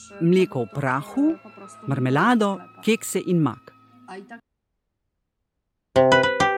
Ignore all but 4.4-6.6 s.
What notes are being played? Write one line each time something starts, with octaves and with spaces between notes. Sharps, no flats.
C3
B4
B4
G4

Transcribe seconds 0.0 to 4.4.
mleko v prahu, marmelado, kekse in mak.